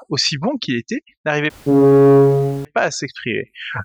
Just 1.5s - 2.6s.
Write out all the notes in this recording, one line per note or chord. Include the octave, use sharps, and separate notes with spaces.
C#3